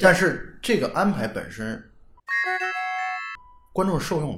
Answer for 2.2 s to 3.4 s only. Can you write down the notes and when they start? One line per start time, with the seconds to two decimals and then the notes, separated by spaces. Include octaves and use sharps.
2.29 C#6 G#6 A#6 C7
2.45 F#4 B6
2.60 F#4 E6 G#6 E7
2.74 F#5
2.99 A6